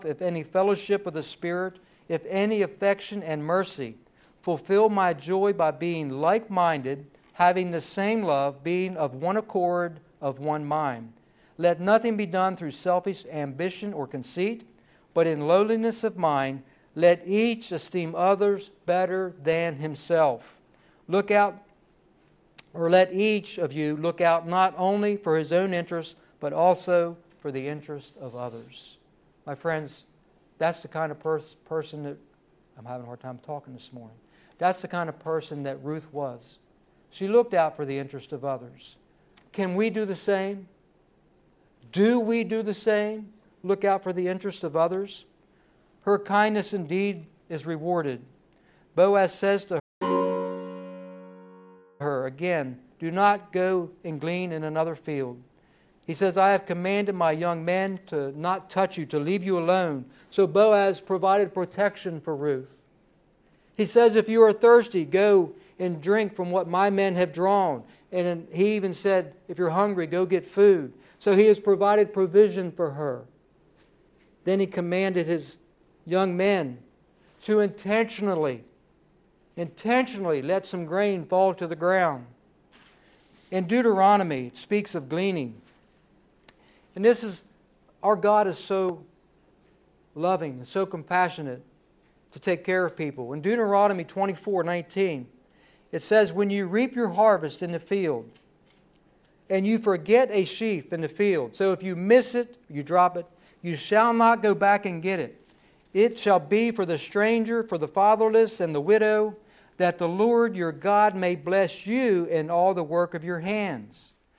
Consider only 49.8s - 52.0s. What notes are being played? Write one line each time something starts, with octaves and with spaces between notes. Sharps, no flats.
F#3 C#4 A#4 B5 C6